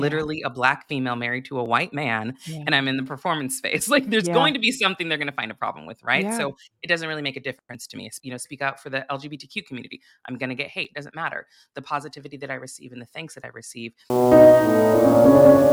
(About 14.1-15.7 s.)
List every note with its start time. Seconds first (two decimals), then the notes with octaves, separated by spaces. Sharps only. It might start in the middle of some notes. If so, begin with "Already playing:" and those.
Already playing: B2
14.32 D#4
14.63 A2
14.93 A#2 D4
15.04 C#4
15.15 D4
15.25 C#3 C#4
15.35 D4
15.45 C#4
15.55 D4